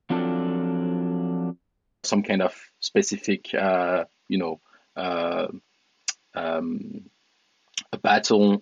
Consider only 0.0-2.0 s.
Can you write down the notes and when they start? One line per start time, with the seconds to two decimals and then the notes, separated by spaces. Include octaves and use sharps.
0.10 F3 F#3 C4 D4 F4 A4